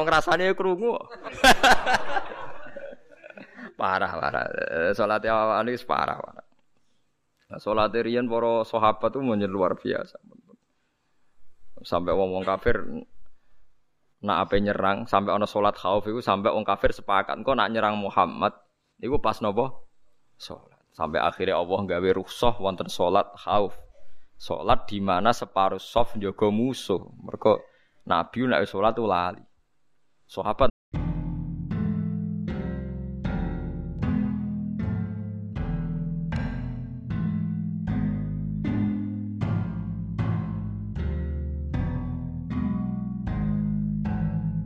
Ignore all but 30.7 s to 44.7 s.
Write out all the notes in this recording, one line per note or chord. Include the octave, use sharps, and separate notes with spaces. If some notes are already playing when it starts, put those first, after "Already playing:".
F1 E2 D3
G#2 E3 A3
C2 C3 F3
E1 D2 D3 F3
E2 B2 G#3 B3
G#2 F3 A3
E1 E2 D3
F1 E2 B2 A3
G#2 E3 A3
G#1 G#2 G#3 B3
G#2 G#3 B3 D4
A1 G#2 F3
A1 G#2 E3
D2 C3 F3
F1 E2 B2 B3
B1 B2 G#3
G#1 G#2 G#3
G#1 G#2 E3